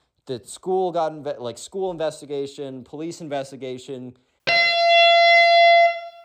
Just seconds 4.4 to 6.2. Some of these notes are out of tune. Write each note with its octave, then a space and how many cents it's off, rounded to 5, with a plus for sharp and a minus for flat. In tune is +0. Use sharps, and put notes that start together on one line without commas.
F5 -40